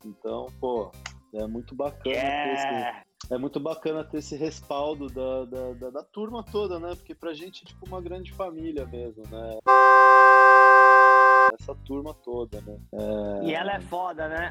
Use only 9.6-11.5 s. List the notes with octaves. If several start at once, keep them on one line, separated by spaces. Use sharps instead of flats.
G4 C5